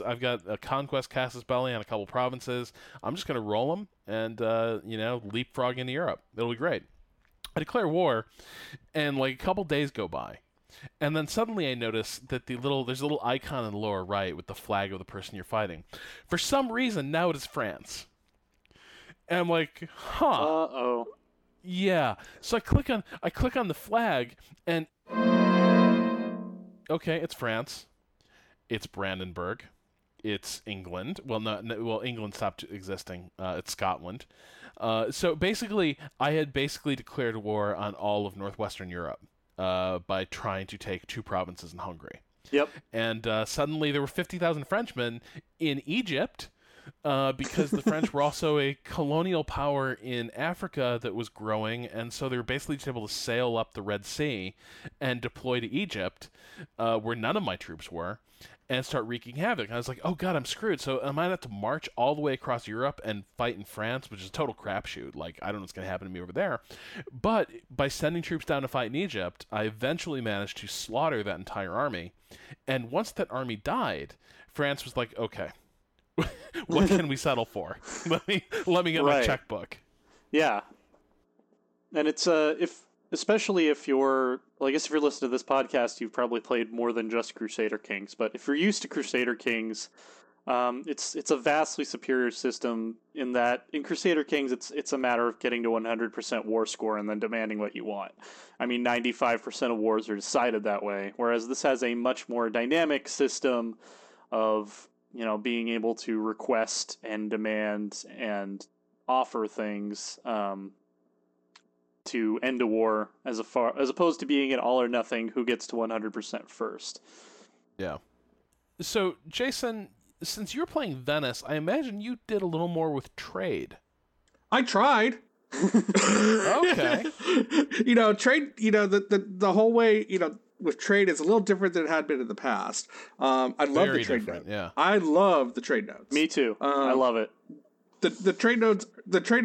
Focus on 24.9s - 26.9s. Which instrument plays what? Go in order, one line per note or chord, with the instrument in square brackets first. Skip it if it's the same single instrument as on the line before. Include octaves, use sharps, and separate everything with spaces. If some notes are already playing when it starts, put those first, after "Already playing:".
[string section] F#3 A3 A#3 E4 C5 D#5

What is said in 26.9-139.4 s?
okay, it's France. It's Brandenburg. it's England. Well, no, no well, England stopped existing. Uh, it's Scotland. Uh, so basically, I had basically declared war on all of northwestern Europe uh, by trying to take two provinces in Hungary. Yep. And uh, suddenly there were fifty thousand Frenchmen in Egypt. Uh, because the French were also a colonial power in Africa that was growing, and so they were basically just able to sail up the Red Sea and deploy to Egypt, uh, where none of my troops were, and start wreaking havoc. And I was like, oh god, I'm screwed. So am I might have to march all the way across Europe and fight in France, which is a total crapshoot. Like I don't know what's going to happen to me over there. But by sending troops down to fight in Egypt, I eventually managed to slaughter that entire army. And once that army died, France was like, okay, what can we settle for? let me let me get right. my checkbook. Yeah, and it's uh if especially if you're well, I guess if you're listening to this podcast, you've probably played more than just Crusader Kings. But if you're used to Crusader Kings, um, it's it's a vastly superior system in that in Crusader Kings, it's it's a matter of getting to 100% war score and then demanding what you want. I mean, 95% of wars are decided that way, whereas this has a much more dynamic system of you know being able to request and demand and offer things um, to end a war as a far as opposed to being an all or nothing who gets to 100% first. Yeah. So, Jason, since you're playing Venice, I imagine you did a little more with trade. I tried. okay. you know, trade, you know, the, the the whole way, you know, with trade is a little different than it had been in the past. Um, I love Very the trade node. Yeah. I love the trade nodes. Me too. Um, I love it the, the trade nodes the trade